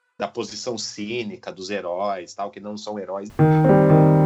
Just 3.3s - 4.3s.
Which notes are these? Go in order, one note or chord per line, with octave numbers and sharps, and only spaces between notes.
D#3
G3 C4
D#3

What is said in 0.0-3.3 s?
Da posição cínica dos heróis, tal, que não são heróis.